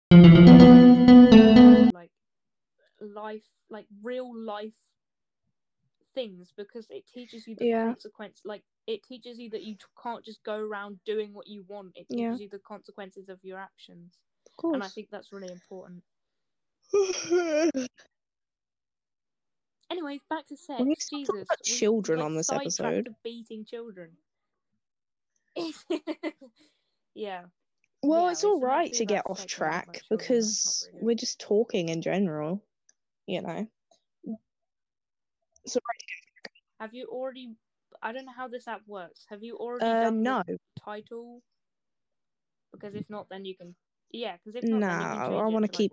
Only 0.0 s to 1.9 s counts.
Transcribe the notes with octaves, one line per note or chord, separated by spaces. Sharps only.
F3
E3
F3
B3
B3
B3
A3
B3